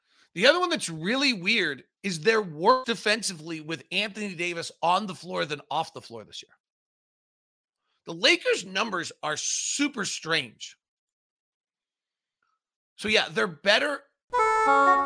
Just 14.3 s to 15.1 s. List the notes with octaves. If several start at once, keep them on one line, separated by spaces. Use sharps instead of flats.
B4
A4
C#4
F#4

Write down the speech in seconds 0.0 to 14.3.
The other one that's really weird is their work defensively with Anthony Davis on the floor than off the floor this year. The Lakers' numbers are super strange. So, yeah, they're better